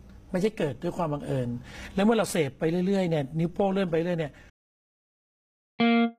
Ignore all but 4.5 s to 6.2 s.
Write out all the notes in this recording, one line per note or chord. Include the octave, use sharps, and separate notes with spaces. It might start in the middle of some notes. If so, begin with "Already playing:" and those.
A#3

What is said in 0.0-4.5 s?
ไม่ใช่เกิดด้วยความบังเอิญแล้วเมื่อเราเสพไปเรื่อยๆเนี่ยนิ้วโป้งเลื่อนไปเรื่อยเนี่ย